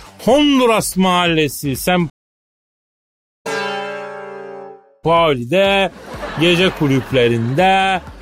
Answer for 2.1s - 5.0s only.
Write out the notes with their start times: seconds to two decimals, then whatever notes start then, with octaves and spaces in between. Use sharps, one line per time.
3.46 C#3 G3 A4